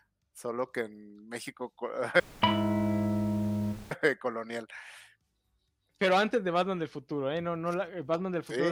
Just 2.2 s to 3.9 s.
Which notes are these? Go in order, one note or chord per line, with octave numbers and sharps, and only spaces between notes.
G#2 E4 B5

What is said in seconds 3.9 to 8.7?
colonial. pero antes de Batman del futuro, ¿eh? No, no la- eh, Batman del futuro Sí.